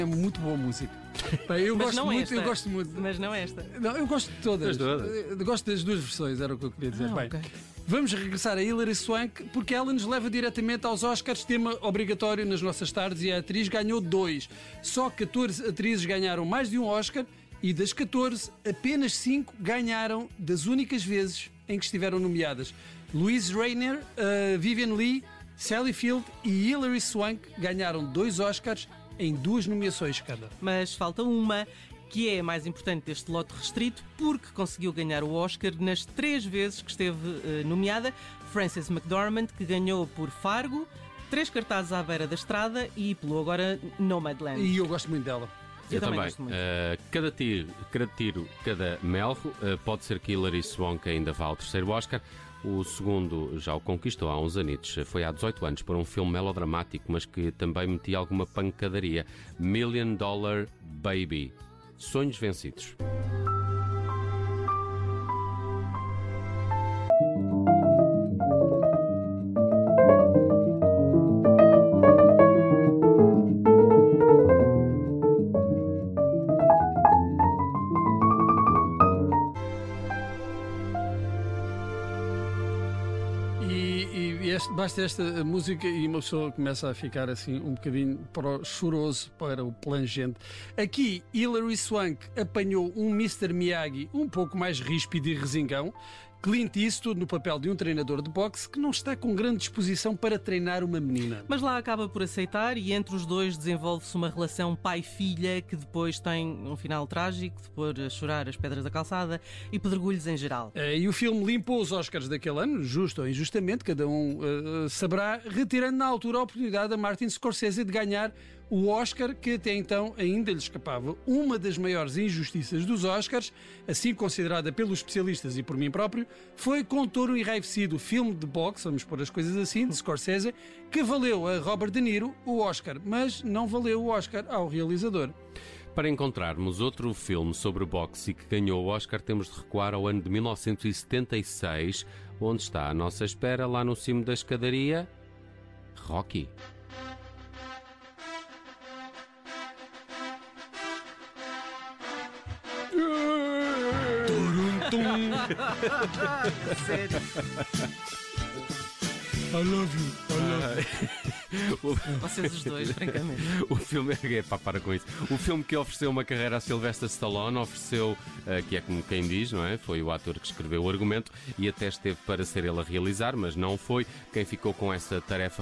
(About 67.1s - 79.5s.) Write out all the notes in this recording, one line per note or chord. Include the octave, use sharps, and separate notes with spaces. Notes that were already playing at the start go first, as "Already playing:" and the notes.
Already playing: E5
D#3
G2
G2
E3 F5
C#3 E5
E3 D#5
G#2
F#2
F5
C#3 D5
E3 C#5
C#5
E3
D#5
D#3 D#5
G2
G2
G2
A2 D5
A2 D#5
E3 E5
C5
G2
C#5
F#2 D5
D#3 C5
G#2 D5
E3
F#2 D#5
C#3
E3
A2
A2 D5
E3 D#5
E3 D5
G2
C#5
D#3 D5
D5
G#2
D#5
E3 C#5
E3
D#3
D#3
E3 A4
A2 G#4
G#2
G#2
A2 A4
A2 A#4
A4
D#3
D#3
A#4
D3 A4
B4
F2
C5
B2 C5
E2
D3
D3
D#3 A4
G#2
F#2 C#5
D#3
F#2
F#2
C#3 D5
E3
D#3 D#5
E5
D#3
G#5
E2 F#5
E2 F5
G#5
F2 A5
D3
A5
F#2 A#5
C#3 B5
G2 C6
E3 C6
A2 B5
A2 C#6
D6
E3 C#6
D6
A2 C#6
E2 D6
C#6
E2
F#2 D#6
D3
A#5